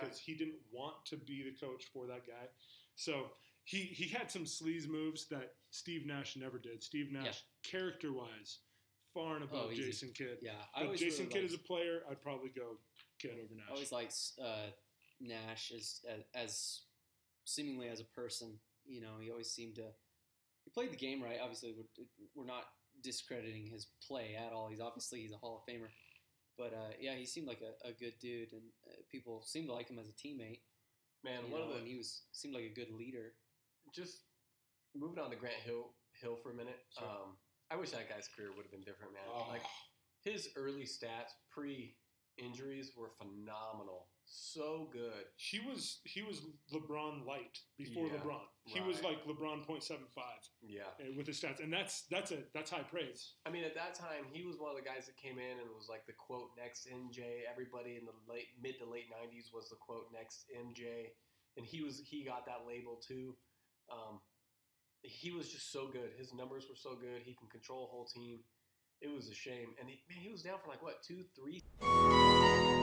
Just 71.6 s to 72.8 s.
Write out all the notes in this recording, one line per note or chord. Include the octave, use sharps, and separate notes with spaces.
E2 B2 G#3 B3 C#6
B5
A#5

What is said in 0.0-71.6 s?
because he didn't want to be the coach for that guy. So he he had some sleaze moves that Steve Nash never did. Steve Nash, character wise, far and above Oh. Jason Kidd. yeah. I But Jason really Kidd liked- as a player, I'd probably go Kidd over Nash. I always liked uh, Nash as, as as seemingly as a person. You know, he always seemed to. He played the game right. Obviously, we're, we're not discrediting his play at all. He's obviously he's a Hall of Famer. But uh, yeah, he seemed like a, a good dude, and uh, people seemed to like him as a teammate. man. One know, of the he was seemed like a good leader. just moving on to Grant Hill Hill for a minute. Sure. Um, I wish that guy's career would have been different, man. Oh. Like his early stats pre injuries were phenomenal. So good. he was he was LeBron light before Yeah, LeBron. He was like LeBron 0.75 Yeah. with his stats, and that's that's a that's high praise. I mean, at that time, he was one of the guys that came in and was like the quote next MJ. Everybody in the late mid to late '90s was the quote next MJ, and he was he got that label too. Um, he was just so good. His numbers were so good. He can control a whole team. It was a shame, and he, man, he was down for like what two, three